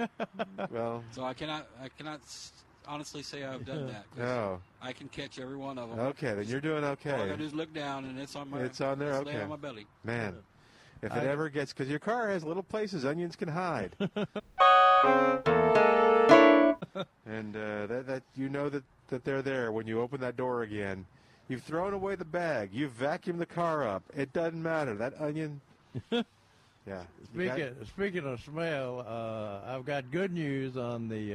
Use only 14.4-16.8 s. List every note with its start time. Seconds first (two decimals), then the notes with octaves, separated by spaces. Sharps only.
14.59 C#5 D#5 F#5
15.03 C#3 C4
15.46 E2 A#3 A4
15.75 G#3
16.29 D4 E4 C#5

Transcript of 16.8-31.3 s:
and uh, that that you know that that they're there when you open that door again. You've thrown away the bag. You've vacuumed the car up. It doesn't matter. That onion. yeah. You got- Speaking speaking of smell, uh, I've got good news on the